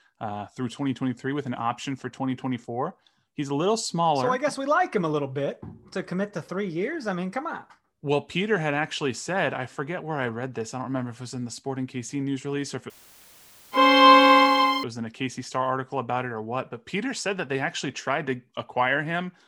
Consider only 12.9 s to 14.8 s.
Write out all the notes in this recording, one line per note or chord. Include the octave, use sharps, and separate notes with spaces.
C#4 C5 C6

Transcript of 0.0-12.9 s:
uh, through 2023 with an option for 2024 he's a little smaller So I guess we like him a little bit to commit to three years. I mean, come on. Well, Peter had actually said, I forget where I read this. I don't remember if it was in the Sporting KC news release or if it